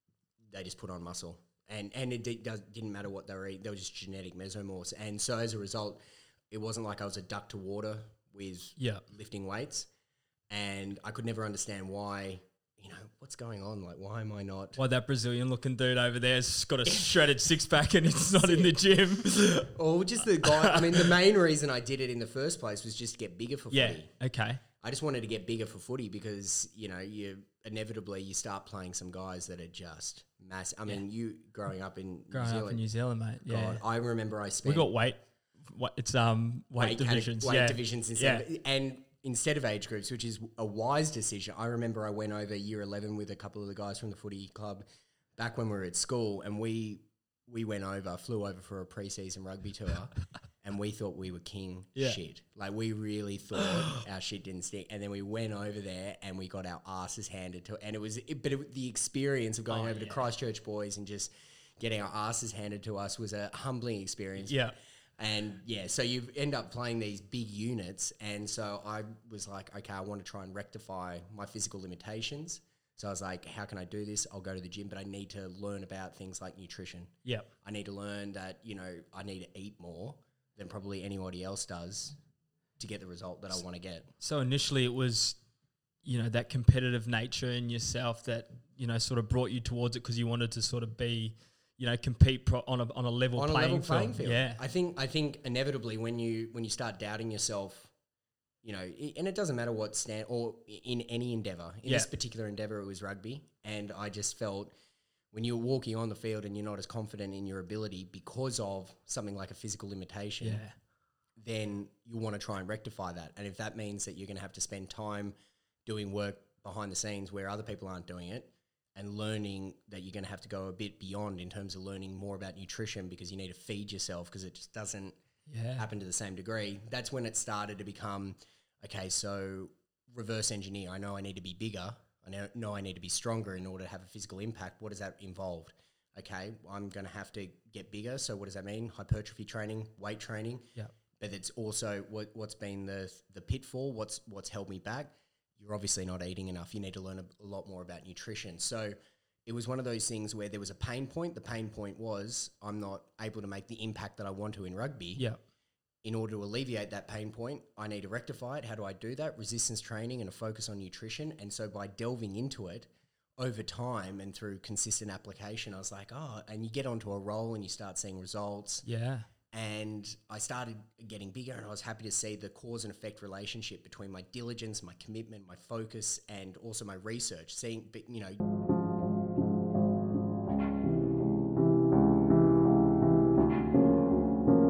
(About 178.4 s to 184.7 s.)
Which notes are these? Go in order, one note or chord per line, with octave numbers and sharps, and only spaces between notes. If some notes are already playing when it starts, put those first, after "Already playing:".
Already playing: G#1 G#2 F3
G#2 F3
G#1
G#2 F3
G#1
G#2 F3
C#2
C3 E3
C#2
C3 E3
C#2
C3 E3
C#2
C3 E3
D2
C#3 F3 A#3 C#4
D2
C#3 F3 A#3 C#4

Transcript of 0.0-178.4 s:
they just put on muscle, and and it did, does, didn't matter what they were eating; they were just genetic mesomorphs. And so as a result, it wasn't like I was a duck to water with Yeah. lifting weights, and I could never understand why. You know what's going on? Like, why am I not? Why that Brazilian looking dude over there's got a shredded six pack and it's not in the gym? Or just the guy. I mean, the main reason I did it in the first place was just to get bigger for yeah. footy. Okay. I just wanted to get bigger for footy because you know you inevitably you start playing some guys that are just massive. I mean, you growing up in Growing New up Zealand, in New Zealand, mate. Yeah. God, I remember I spent We got weight. What it's um weight, weight, divisions. weight yeah. divisions of, and instead of age groups, which is a wise decision. I remember I went over year eleven with a couple of the guys from the footy club back when we were at school, and we we went over, flew over for a preseason rugby tour. And we thought we were king Yeah. shit. Like we really thought our shit didn't stink. And then we went over there and we got our asses handed to. And it was, it, but it, the experience of going Oh, over to. Christchurch boys and just getting our asses handed to us was a humbling experience. Yeah. And yeah, so you end up playing these big units. And so I was like, okay, I want to try and rectify my physical limitations. So I was like, how can I do this? I'll go to the gym, but I need to learn about things like nutrition. Yeah. I need to learn that, you know, I need to eat more than probably anybody else does to get the result that I want to get. So initially it was, you know, that competitive nature in yourself that, you know, sort of brought you towards it because you wanted to sort of be, you know, compete pro- on a on a level on a playing level playing field. field. Yeah. I think I think inevitably when you when you start doubting yourself, you know, and it doesn't matter what stand or in any endeavor. In this particular endeavor, it was rugby, and I just felt when you're walking on the field and you're not as confident in your ability because of something like a physical limitation, yeah. then you want to try and rectify that. And if that means that you're going to have to spend time doing work behind the scenes where other people aren't doing it and learning that you're going to have to go a bit beyond in terms of learning more about nutrition because you need to feed yourself because it just doesn't Yeah. happen to the same degree. That's when it started to become okay, so reverse engineer. I know I need to be bigger. I know, I need to be stronger in order to have a physical impact. What does that involve? Okay, I'm going to have to get bigger. So what does that mean? Hypertrophy training, weight training Yeah. but it's also what what's been the the pitfall. What's what's held me back. You're obviously not eating enough. You need to learn a, a lot more about nutrition. So it was one of those things where there was a pain point. The pain point was I'm not able to make the impact that I want to in rugby. Yeah. In order to alleviate that pain point, I need to rectify it. How do I do that? Resistance training and a focus on nutrition. And so by delving into it over time and through consistent application, I was like, oh, and you get onto a roll and you start seeing results Yeah. And I started getting bigger and I was happy to see the cause and effect relationship between my diligence, my commitment, my focus and also my research, seeing you know